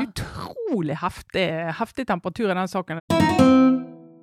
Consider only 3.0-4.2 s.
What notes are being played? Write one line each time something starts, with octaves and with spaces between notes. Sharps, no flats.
E4
D#4
F#4
C4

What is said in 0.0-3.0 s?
utrolig heftig, heftig temperatur i den saken.